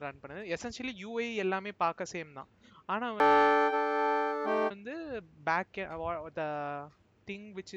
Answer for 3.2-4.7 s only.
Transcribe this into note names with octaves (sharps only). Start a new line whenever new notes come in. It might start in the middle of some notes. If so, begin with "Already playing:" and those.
Already playing: D4 A4 G5
D4 A4
A3 D#4 G4 G5